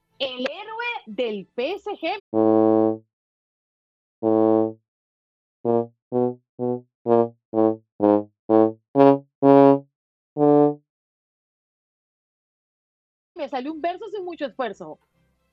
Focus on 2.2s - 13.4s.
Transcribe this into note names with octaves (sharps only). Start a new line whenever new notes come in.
A2
A2
A#2
B2
B2
A#2
A2
G#2
A2
C#3
C#3
D3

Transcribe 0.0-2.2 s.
el héroe del PSG.